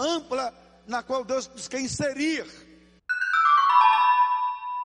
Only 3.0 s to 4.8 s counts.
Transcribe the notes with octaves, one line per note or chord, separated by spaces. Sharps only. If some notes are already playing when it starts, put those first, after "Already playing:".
F#6
G6
E6
D6
C#6
B5
A5
B5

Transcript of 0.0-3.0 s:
ampla, na qual Deus nos quer inserir